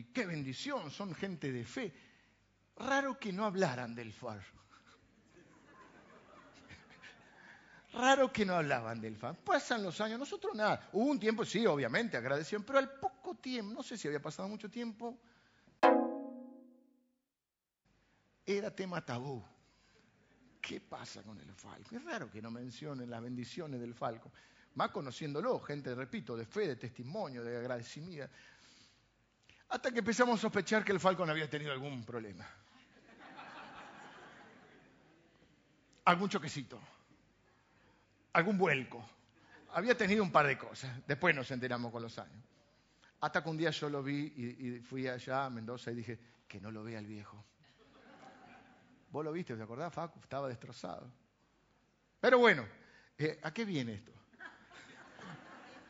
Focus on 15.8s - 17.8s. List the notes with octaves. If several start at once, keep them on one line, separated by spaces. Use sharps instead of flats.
B3 C#4 E4 C5 D#5 G#5